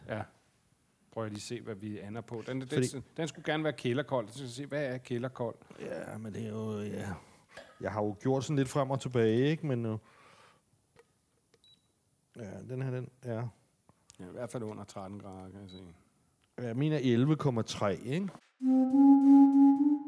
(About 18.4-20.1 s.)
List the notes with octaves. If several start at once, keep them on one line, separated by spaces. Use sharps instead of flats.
C4
C#4
C#4
C#4
D4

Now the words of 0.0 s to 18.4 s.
Ja. Prøv at lige se, hvad vi ender på. Den, den, Fordi- den, den skulle gerne være kælderkold. Så skal se, hvad er kælderkold? Ja, men det er jo... Ja. Jeg har jo gjort sådan lidt frem og tilbage, ikke? Men nu... Ja, den her, den er... Ja, I hvert fald under 13 grader, kan jeg se. Ja, min er 11,3, ikke?